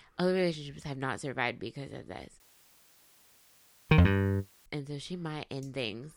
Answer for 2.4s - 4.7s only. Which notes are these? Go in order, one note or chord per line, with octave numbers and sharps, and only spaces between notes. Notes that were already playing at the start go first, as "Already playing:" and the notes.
D#3
F2
G2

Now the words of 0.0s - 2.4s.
Other relationships have not survived because of this.